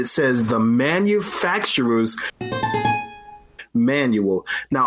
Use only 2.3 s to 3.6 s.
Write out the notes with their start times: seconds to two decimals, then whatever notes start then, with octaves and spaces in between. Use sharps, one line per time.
2.41 F#4
2.52 C5
2.63 A5
2.74 G#4
2.85 G#5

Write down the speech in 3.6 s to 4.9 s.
manual. Now,